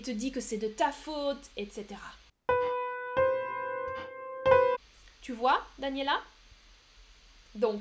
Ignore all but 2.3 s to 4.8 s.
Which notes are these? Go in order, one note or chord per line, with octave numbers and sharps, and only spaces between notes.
B4
C5
C5
B4